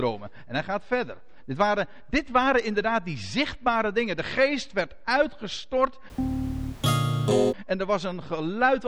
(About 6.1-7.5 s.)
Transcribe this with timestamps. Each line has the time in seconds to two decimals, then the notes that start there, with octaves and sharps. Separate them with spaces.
6.18 D1 C4
6.84 A#2 D3 C#4 D#5 F5
7.28 G#2 B2